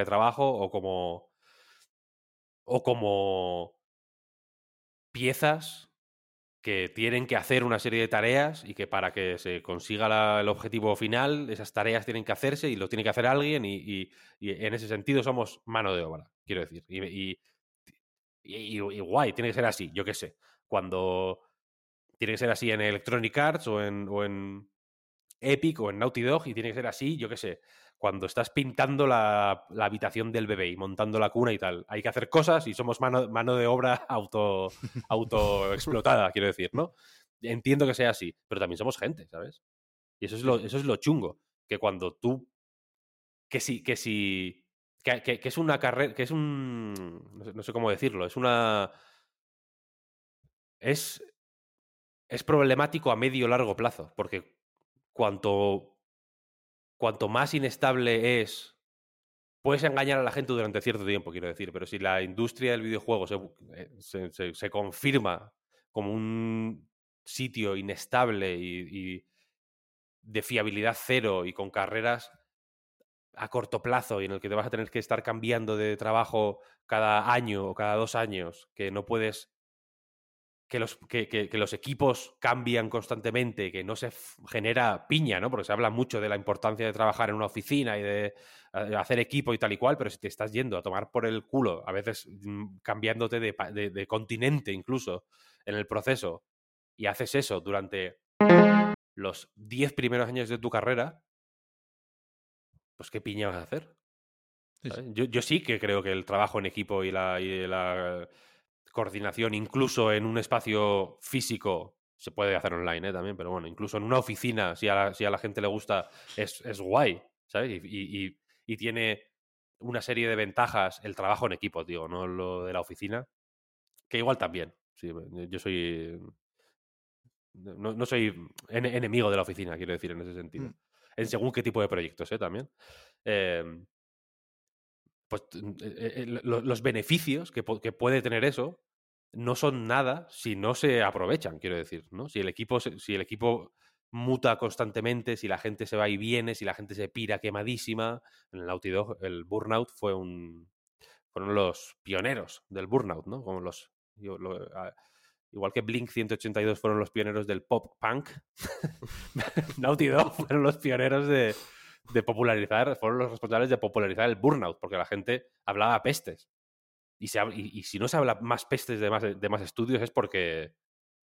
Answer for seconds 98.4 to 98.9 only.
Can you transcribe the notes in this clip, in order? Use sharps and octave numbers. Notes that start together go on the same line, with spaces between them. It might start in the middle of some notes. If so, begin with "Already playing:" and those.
G#3
F3
G#3